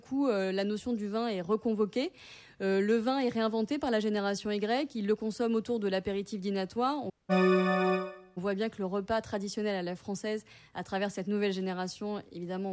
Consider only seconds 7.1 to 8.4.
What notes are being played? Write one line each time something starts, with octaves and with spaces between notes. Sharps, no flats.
F#3 F#4 D5 D#6 A6 D#7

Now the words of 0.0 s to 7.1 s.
coup, euh, la notion du vin est reconvoquée. Euh, le vin est réinventé par la génération Y. Ils le consomment autour de l'apéritif On